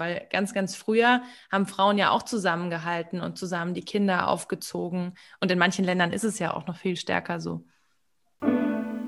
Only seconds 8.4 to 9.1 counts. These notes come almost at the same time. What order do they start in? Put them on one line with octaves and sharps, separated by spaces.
D4 A3 B3